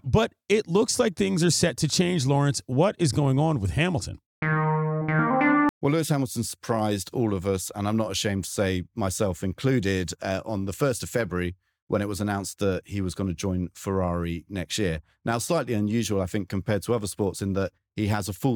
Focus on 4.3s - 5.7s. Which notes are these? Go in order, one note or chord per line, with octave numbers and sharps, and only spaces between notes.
D#3
D#3
A#3
C4
D4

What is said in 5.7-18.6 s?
Well, Lewis Hamilton surprised all of us, and I'm not ashamed to say myself included, uh, on the 1st of February when it was announced that he was going to join Ferrari next year. Now, slightly unusual, I think, compared to other sports, in that he has a full